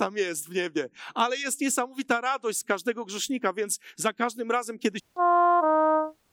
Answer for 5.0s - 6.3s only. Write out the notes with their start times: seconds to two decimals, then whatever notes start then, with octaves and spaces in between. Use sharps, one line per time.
5.19 F4
5.62 D#4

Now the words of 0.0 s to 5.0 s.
tam jest w niebie, ale jest niesamowita radość z każdego grzesznika, więc za każdym razem, kiedy